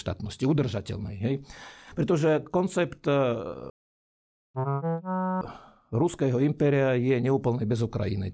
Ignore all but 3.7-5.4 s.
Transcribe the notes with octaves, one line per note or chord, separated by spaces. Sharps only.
C3
C#3
E3
F#3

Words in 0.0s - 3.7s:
štátnosti, udržateľnej. Hej? Pretože koncept e,